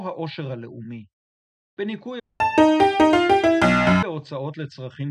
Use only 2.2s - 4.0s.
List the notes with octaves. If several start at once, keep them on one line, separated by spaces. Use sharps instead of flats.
A5
D#4
G4
D#4
F4
G4
E4
B1
F#2